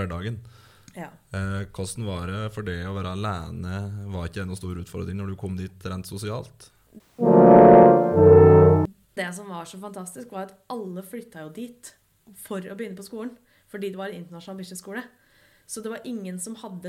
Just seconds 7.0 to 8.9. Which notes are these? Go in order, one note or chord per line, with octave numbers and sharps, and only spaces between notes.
D3 F3 F#3 A3 A#3 D4
F#2 D#3 A4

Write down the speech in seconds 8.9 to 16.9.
Det som var så fantastisk, var at alle flytta jo dit for å begynne på skolen. Fordi det var en internasjonal bikkjeskole. Så det var ingen som hadde